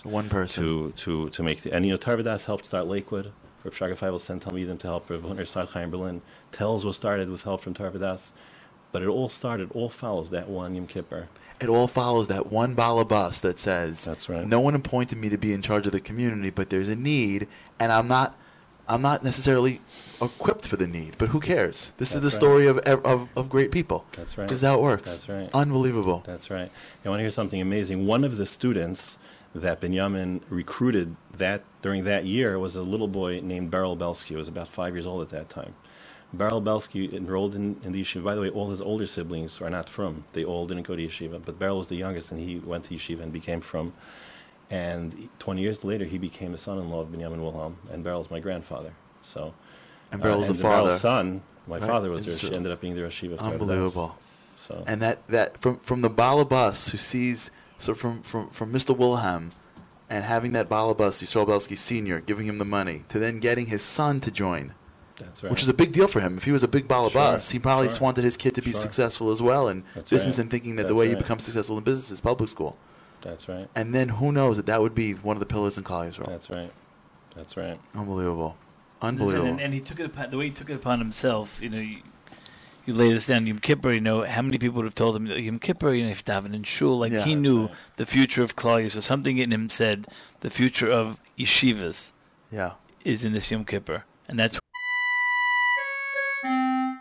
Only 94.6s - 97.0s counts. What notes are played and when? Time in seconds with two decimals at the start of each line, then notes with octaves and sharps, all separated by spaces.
94.75 B5
95.78 C#5
96.16 C#5
96.44 C4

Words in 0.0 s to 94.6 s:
One person. to to to make the and you know Torah Vodaas helped start Lakewood. Rav Shraga Feivel sent Talmidim to help Rav Hutner start Chaim Berlin. Telz was started with help from Torah Vodaas, but it all started, all follows that one Yom Kippur. It all follows that one balabas that says, That's right. No one appointed me to be in charge of the community, but there's a need, and I'm not, I'm not necessarily equipped for the need. But who cares? This is the right. story of, of of great people. That's right. Because how it works. That's right. Unbelievable. That's right. You want to hear something amazing? One of the students that Benjamin recruited that during that year was a little boy named Beryl Belsky. He was about five years old at that time. Beryl Belsky enrolled in, in the yeshiva. By the way, all his older siblings are not frum. They all didn't go to yeshiva, but Beryl was the youngest, and he went to yeshiva and became frum. And 20 years later, he became the son-in-law of Benjamin Wilhelm, and Beryl's my grandfather. So, And Beryl's uh, the father. Beryl's son, my Right. father was there. true. ended up being the Torah Vodaas. Unbelievable. So, And that, that from from the balabas who sees so from from from Mr. Wilhelm and having that balabas Yisrael Belsky Senior giving him the money to then getting his son to join. that's right. which is a big deal for him. If he was a big balabas, Sure, he probably sure, just wanted his kid to be sure. successful as well in That's business right. and thinking that the That's way he right. becomes successful in business is public school. That's right. And then who knows that that would be one of the pillars in Klal Yisrael. That's right. That's right. Unbelievable. And, Unbelievable. and he took it upon the way he took it upon himself. You know, you, lay this down Yom Kippur. You know how many people would have told him Yom Kippur. You know, if daven and shul, like Yeah, he knew right. the future of Klal Yisrael. Something in him said the future of yeshivas yeah. is in this Yom Kippur, and that's